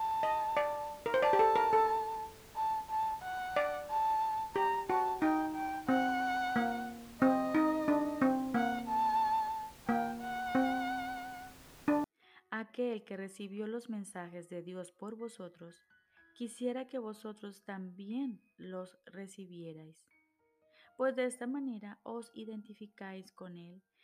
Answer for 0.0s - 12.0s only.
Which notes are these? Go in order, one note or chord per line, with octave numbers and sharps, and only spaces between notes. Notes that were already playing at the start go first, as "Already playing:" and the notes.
Already playing: A5
D#5
D5
A#4
C5
D5 A5
G4
A4
A#4
A4
A5
A5
F#5
D5
A5
G4 A#5
F#4 A5
D#4 G5
G5
C4 F#5
A#3
C4 D#5
D#4
D4
C4
A#3 F#5
A5
A#3 G5
F#5
C4
D4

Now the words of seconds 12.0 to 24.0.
aquel que recibió los mensajes de Dios por vosotros, quisiera que vosotros también los recibierais, pues de esta manera os identificáis con Él